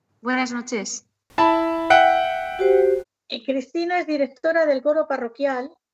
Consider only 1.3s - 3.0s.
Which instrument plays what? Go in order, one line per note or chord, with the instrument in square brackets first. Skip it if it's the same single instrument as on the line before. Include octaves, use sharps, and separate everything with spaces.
[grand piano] E4 A5 B5
E5 F#5 G5
[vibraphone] F#4 G4 C5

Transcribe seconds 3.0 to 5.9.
Y Cristina es directora del coro parroquial